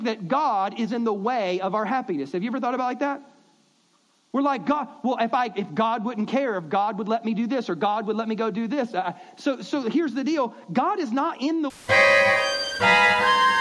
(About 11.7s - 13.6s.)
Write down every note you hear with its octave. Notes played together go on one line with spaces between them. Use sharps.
C5 C#5 D#5 G5 B5
G6
B4 D#5 F5 G#5 A#5 B5
A#5 C6 G6 G#6